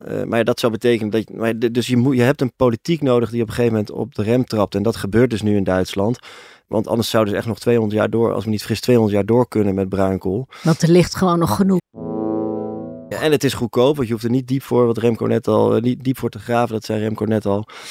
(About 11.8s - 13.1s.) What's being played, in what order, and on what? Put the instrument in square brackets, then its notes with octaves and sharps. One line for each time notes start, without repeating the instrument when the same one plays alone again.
[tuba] E2 [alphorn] A2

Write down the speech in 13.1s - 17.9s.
Ja, en het is goedkoop, want je hoeft er niet diep voor, wat Remco net al, niet diep voor te graven, dat zei Remco net al.